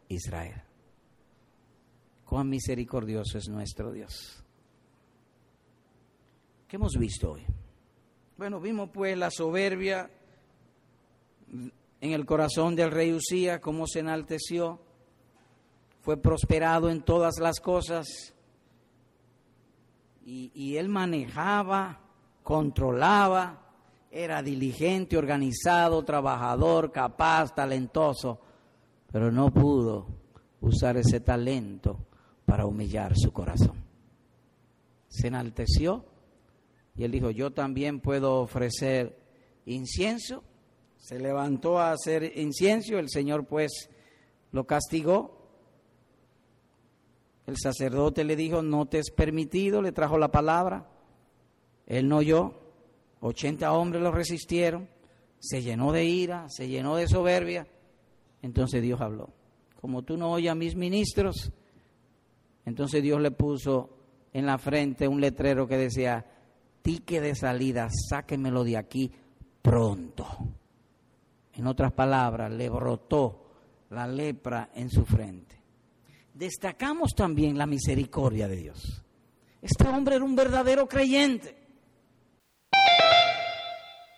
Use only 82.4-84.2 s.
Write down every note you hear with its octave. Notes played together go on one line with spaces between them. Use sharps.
G5
F5
E5
F5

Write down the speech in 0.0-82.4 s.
Israel. Cuán misericordioso es nuestro Dios. ¿Qué hemos visto hoy? Bueno, vimos pues la soberbia en el corazón del rey Usía, cómo se enalteció, fue prosperado en todas las cosas y, y él manejaba, controlaba, era diligente, organizado, trabajador, capaz, talentoso pero no pudo usar ese talento para humillar su corazón. Se enalteció y él dijo, yo también puedo ofrecer incienso. Se levantó a hacer incienso, el Señor pues lo castigó. El sacerdote le dijo, no te es permitido, le trajo la palabra. Él no oyó, 80 hombres lo resistieron, se llenó de ira, se llenó de soberbia entonces Dios habló. Como tú no oyes a mis ministros, entonces Dios le puso en la frente un letrero que decía, tique de salida, sáquemelo de aquí pronto. En otras palabras, le brotó la lepra en su frente. Destacamos también la misericordia de Dios. Este hombre era un verdadero creyente.